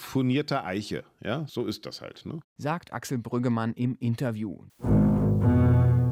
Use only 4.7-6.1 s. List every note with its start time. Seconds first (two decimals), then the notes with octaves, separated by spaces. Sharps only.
4.82 G#1 B2
5.37 F2 B2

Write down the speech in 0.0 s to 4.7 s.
furnierter Eiche. Ja, so ist das halt. Ne? Sagt Axel Brüggemann im Interview.